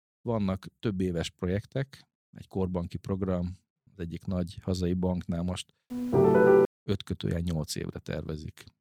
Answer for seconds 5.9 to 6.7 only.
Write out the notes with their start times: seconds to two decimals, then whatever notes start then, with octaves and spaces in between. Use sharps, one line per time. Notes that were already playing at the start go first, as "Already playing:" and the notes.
Already playing: B3
6.13 C2 C3 F#3 A3 G4
6.24 A4
6.34 B4
6.46 G4